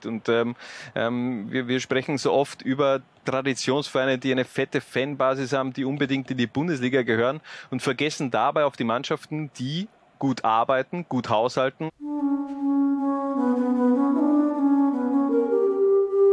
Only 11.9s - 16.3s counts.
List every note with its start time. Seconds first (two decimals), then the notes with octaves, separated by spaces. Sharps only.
12.01 D4
12.20 C#4
12.59 C#4
12.98 C#4
13.36 B3
13.56 B3
13.75 B3
13.95 C#4
14.15 E4
14.19 D4
14.54 D4
14.59 C#4
14.92 B3
15.11 C#4
15.31 A#4
15.50 G4
15.70 G4
16.09 G4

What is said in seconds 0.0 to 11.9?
Und ähm, ähm, wir, wir sprechen so oft über Traditionsvereine, die eine fette Fanbasis haben, die unbedingt in die Bundesliga gehören und vergessen dabei auf die Mannschaften, die gut arbeiten, gut haushalten